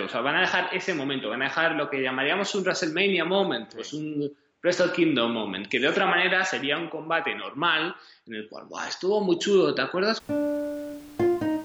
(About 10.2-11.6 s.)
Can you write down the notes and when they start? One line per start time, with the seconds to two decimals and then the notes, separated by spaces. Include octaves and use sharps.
10.29 D4
11.19 F4
11.41 D#4